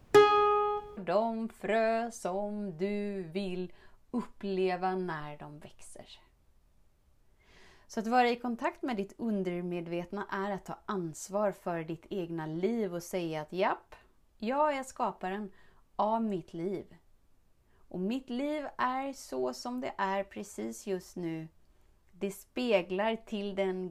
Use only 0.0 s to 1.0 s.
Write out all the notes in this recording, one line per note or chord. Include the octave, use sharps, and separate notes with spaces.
G#4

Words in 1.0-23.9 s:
de frö som du vill uppleva när de växer. Så att vara i kontakt med ditt undermedvetna är att ta ansvar för ditt egna liv och säga att japp, jag är skaparen av mitt liv. Och mitt liv är så som det är precis just nu. Det speglar till den